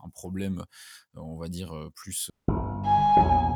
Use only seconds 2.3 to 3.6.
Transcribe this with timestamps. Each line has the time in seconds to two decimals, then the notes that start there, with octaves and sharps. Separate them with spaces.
2.48 G1
2.85 G#5
3.17 A#1 E2 F#3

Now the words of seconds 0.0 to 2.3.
un, problème, on va dire, plus